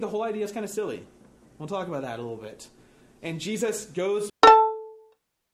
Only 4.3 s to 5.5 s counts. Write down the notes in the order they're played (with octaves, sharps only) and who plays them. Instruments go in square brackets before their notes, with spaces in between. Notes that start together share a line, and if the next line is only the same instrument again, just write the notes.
[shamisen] A4 A5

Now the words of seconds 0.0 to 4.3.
the whole idea is kind of silly. We'll talk about that a little bit. And Jesus goes